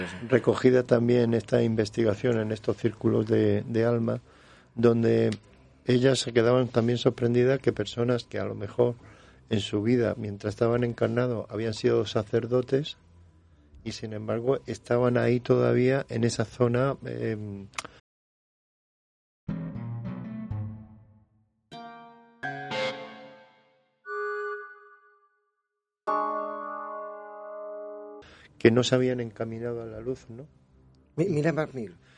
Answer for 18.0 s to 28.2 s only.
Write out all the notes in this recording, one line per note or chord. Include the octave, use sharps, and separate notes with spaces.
E3 G3 G#3 C4
A#2
B2 F#3 G3
A3
G#2
A#3 G5
C#3 F#5 G6 G#6
A2 C5
G#4 D6 F#6
G#3 D4 C#6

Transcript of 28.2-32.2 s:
que no se habían encaminado a la luz, ¿no? Mira, Marmil.